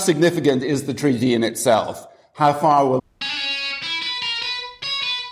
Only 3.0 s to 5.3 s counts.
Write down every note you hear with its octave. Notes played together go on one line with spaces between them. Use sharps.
C#4
D4
C#4
E4
B4
A#4
B4
C#5
B4